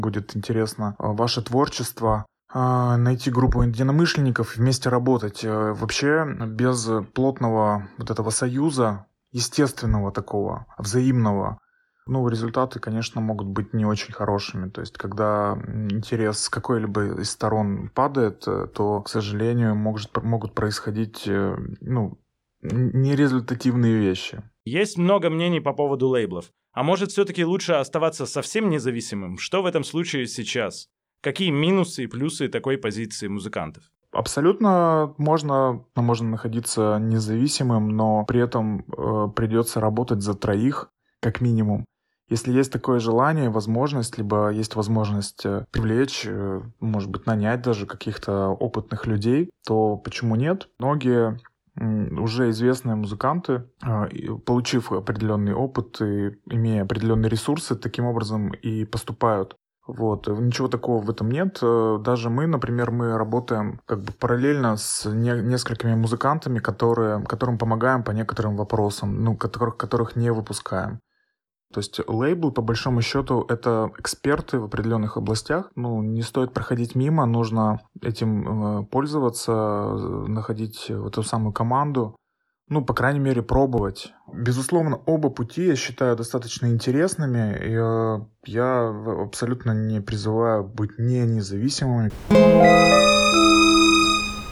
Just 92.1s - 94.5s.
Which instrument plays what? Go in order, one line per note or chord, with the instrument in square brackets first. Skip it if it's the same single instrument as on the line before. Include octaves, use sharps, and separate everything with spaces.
[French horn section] E3 [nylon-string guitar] G#3 C5 [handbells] A3
[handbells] F5 B6 [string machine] D#6
[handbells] D5
[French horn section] E4 [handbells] E6